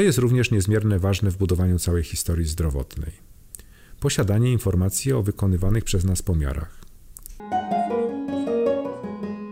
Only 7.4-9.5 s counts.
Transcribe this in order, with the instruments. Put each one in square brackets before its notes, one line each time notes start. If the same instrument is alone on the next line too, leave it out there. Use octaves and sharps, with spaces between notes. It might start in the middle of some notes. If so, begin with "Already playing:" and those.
Already playing: [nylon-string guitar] G#3
D#4 F#5
G#3 F5
A#3 B4
C#4
C#4 C#5
A#3 D#5
C#4 C#5
B2 B4
G#3
G#3